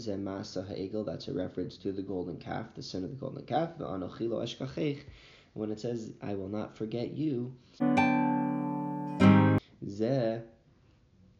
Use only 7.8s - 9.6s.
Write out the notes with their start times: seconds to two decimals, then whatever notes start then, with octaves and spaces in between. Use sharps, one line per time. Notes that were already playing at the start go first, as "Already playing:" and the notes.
Already playing: D3 F#3 B3
7.97 G5 A5
9.20 G#2 D#3 G3 C4 D#4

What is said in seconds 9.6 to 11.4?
zeh